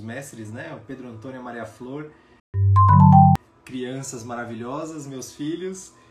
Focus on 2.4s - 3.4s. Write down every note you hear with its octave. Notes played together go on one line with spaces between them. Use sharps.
G2
C6
D3 F#3 B5
A5
G5